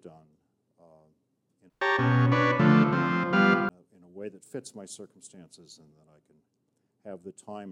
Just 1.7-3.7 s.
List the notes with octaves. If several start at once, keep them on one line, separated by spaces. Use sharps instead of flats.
G4 C#5 A5 A#5
B2 C#4
D4 B4 C#5
D3 F3 A3
F3 C4
F3 G3 B3 F5